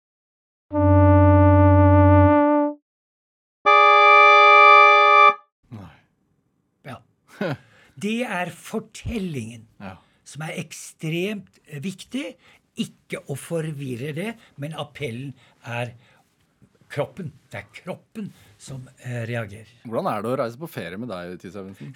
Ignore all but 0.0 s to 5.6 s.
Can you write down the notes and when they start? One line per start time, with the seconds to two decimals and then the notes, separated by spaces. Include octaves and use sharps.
0.73 F#2 D4
3.66 G#4 D5 D6